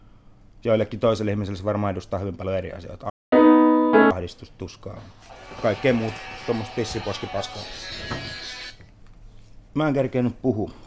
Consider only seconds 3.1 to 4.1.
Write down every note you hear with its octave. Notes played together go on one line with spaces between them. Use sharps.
B3 D#4
A3 C#4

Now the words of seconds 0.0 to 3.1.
Joillekin toiselle ihmiselle se varmaan edustaa hyvin paljon eri asioita.